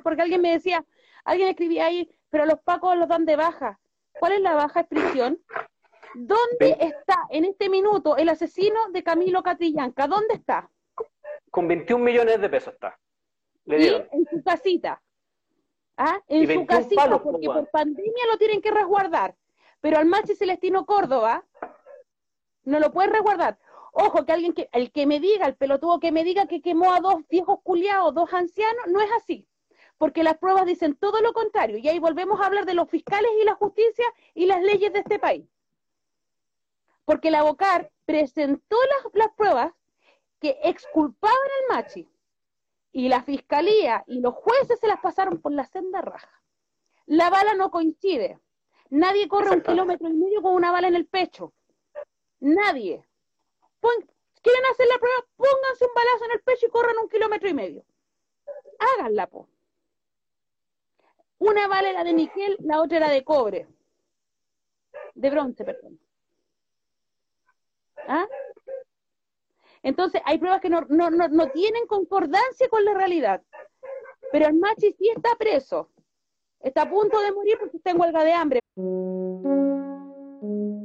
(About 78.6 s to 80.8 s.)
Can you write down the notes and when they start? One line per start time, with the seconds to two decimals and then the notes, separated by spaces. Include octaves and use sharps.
78.78 F#3
79.44 C#4
80.42 G#3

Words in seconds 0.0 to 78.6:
Porque alguien me decía, alguien escribía ahí, pero los Pacos los dan de baja. ¿Cuál es la baja expresión? ¿Dónde está en este minuto el asesino de Camilo Catrillanca? ¿Dónde está? Con 21 millones de pesos está. Le dieron. en su casita. ¿Ah? En su casita, porque por pandemia lo tienen que resguardar. Pero al Machi Celestino Córdoba no lo puede resguardar. Ojo, que alguien que, el que me diga, el pelotudo que me diga que quemó a dos viejos culiados, dos ancianos, no es así. Porque las pruebas dicen todo lo contrario. Y ahí volvemos a hablar de los fiscales y la justicia y las leyes de este país. Porque la BOCAR presentó las, las pruebas que exculpaban al Machi. Y la fiscalía y los jueces se las pasaron por la senda raja. La bala no coincide. Nadie corre un kilómetro y medio con una bala en el pecho. Nadie. ¿Quieren hacer la prueba? Pónganse un balazo en el pecho y corran un kilómetro y medio. Háganla, po. Una bala era de níquel, la otra era de cobre. De bronce, perdón. ¿Ah? Entonces, hay pruebas que no, no, no, no, tienen concordancia con la realidad. Pero el machi sí está preso. Está a punto de morir porque está en huelga de hambre.